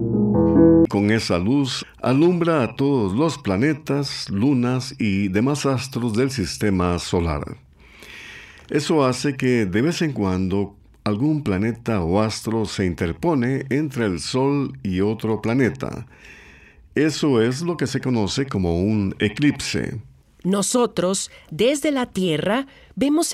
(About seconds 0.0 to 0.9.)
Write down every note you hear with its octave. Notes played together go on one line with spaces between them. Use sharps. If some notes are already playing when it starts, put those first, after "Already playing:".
Already playing: C2 A#2
G#3
E2
E3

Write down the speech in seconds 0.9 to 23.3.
con esa luz alumbra a todos los planetas, lunas y demás astros del sistema solar. Eso hace que de vez en cuando algún planeta o astro se interpone entre el Sol y otro planeta. Eso es lo que se conoce como un eclipse. Nosotros, desde la Tierra, vemos